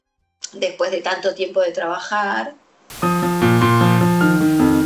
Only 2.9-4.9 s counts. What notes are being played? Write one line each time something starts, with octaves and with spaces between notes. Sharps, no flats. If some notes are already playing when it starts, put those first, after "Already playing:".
F3 D#6
F3
A#2
A#2 C6
F3
F3
D#3 F6
D#3
F2